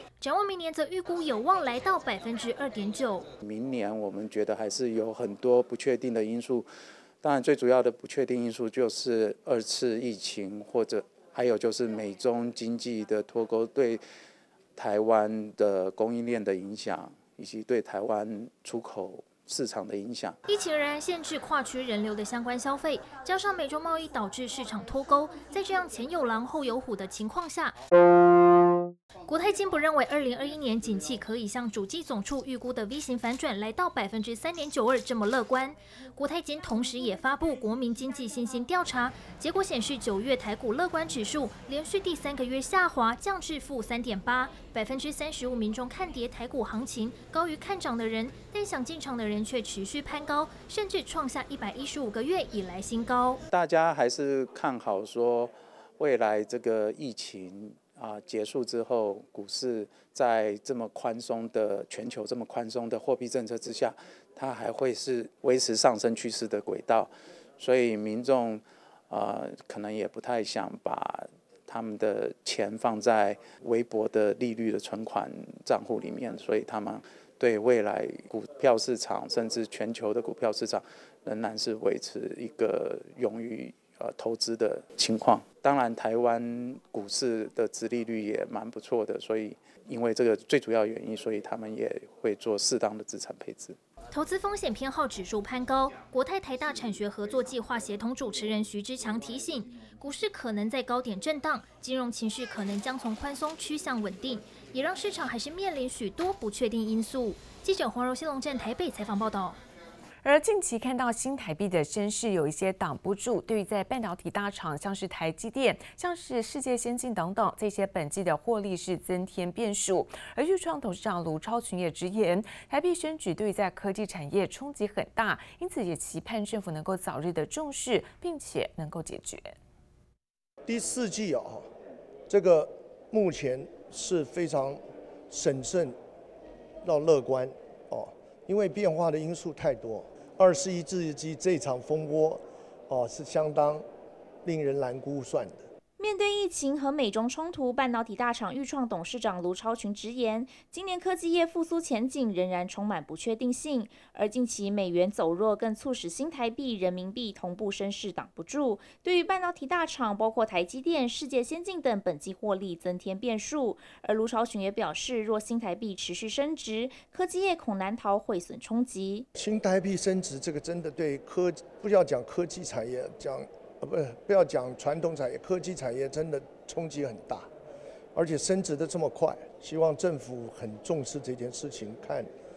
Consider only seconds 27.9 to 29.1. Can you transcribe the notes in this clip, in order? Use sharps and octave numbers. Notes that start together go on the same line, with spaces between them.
F3